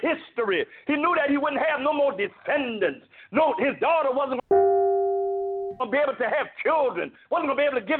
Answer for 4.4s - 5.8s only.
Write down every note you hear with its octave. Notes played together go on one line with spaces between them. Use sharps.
G4 F5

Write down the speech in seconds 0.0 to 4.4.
history. He knew that he wouldn't have no more descendants. No, his daughter wasn't